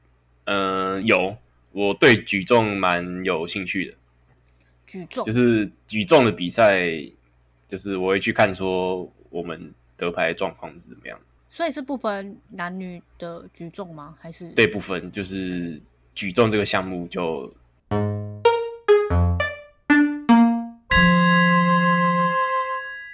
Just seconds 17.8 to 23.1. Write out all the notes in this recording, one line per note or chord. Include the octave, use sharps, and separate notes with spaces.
G#2
A#4
G#4
F2
D5
D4
A#3
D#3 F3 C5 G#6 B6 F7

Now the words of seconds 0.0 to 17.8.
嗯、有，我对举重蛮有兴趣的，举重就是举重的比赛，就是我会去看说我们得牌状况是怎么样。所以是不分男女的举重吗？还是对不分就是举重这个项目就